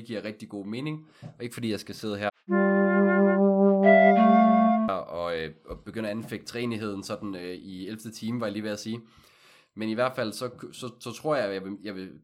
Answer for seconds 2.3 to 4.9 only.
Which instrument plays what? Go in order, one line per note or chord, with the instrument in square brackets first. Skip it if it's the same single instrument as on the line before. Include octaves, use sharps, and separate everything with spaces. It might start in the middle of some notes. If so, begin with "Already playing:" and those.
[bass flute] G3 [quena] F4
[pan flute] E5 [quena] F5
[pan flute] A3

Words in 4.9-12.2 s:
og, øh, og begynde at anfægte træenigheden sådan øh, i 11. time, var jeg lige ved at sige. Men i hvert fald, så, så, så tror jeg, at jeg vil, jeg vil